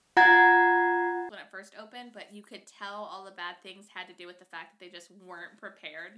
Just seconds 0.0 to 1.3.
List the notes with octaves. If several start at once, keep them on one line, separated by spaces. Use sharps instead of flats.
F4 F#5 A#5 G#6 A6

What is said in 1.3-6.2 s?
when it first opened, but you could tell all the bad things had to do with the fact that they just weren't prepared